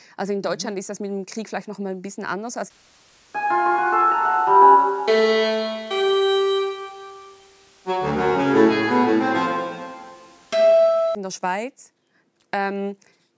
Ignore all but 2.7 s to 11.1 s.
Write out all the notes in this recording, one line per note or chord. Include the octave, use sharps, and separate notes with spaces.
G#5
F4
C#6
F#4
A4
A#5
F#5
G3
C#4
A3
G4
F#3
D2
F#2
C#3
A2
G#4
B2
A2
C4
F3
E5